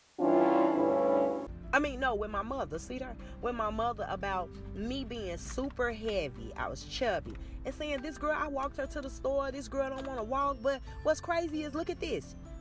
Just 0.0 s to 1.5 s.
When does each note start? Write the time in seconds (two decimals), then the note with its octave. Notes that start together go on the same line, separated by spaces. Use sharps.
0.20 G2 E3 C#4 D4 E4 F4
0.74 D2 G2 C#4 E4 B4